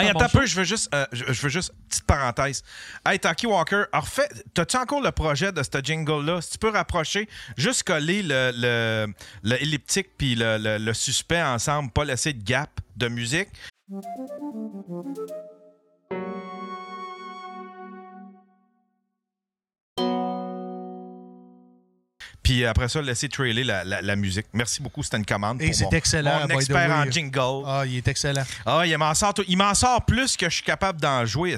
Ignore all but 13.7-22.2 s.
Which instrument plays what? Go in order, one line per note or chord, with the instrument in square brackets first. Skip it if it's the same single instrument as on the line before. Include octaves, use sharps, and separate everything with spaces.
[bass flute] G3
F5
C4
D5
D4
A3
G3
F3
C#4
A4
D#5
[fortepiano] F#3 [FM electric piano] G3 A#3 [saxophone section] F#4 [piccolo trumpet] C#6
[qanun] F#3 B3 C6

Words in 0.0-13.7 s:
Hey, attends un peu, je veux juste, euh, je, je veux juste, petite parenthèse. Hey, Taki Walker, alors refais, t'as-tu encore le projet de ce jingle-là? Si tu peux rapprocher, juste coller le, le, le elliptique puis le, le- le suspect ensemble, pas laisser de gap de musique,